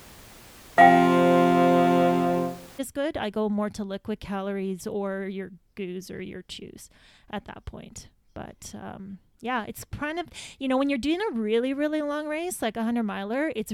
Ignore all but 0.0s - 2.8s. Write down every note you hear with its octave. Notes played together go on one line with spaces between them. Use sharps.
C3 F3 C4 F5 G5